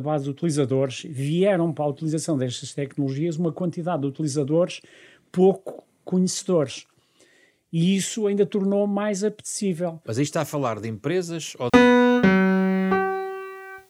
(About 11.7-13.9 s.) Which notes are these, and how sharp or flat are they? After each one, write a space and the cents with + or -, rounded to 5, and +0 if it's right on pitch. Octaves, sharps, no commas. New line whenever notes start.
B3 -10
F#3 +40
G4 -40